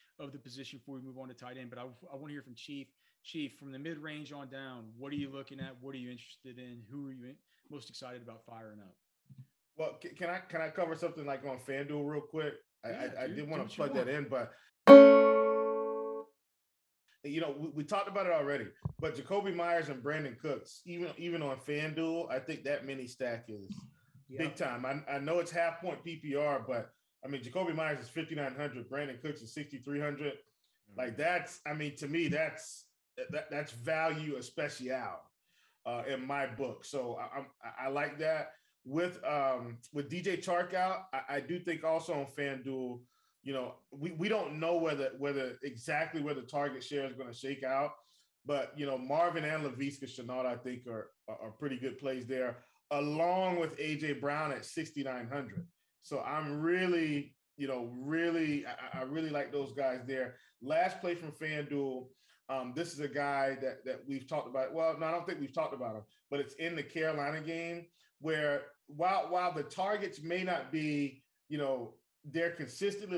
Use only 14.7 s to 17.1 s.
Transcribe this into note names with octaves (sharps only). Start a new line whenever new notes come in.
A3 C#4